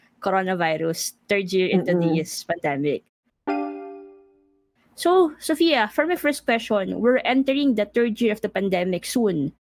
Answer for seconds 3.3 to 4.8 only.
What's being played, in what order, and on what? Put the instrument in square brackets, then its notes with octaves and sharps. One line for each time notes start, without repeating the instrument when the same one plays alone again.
[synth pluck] D4 G4 F5 D#7